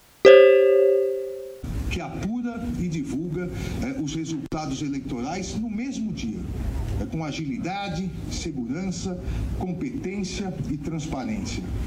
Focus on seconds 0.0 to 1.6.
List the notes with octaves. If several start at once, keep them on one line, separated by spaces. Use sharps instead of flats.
G4 C5 C#5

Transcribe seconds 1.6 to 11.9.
que apura e divulga eh, os resultados eleitorais no mesmo dia, é, com agilidade, segurança, competência e transparência.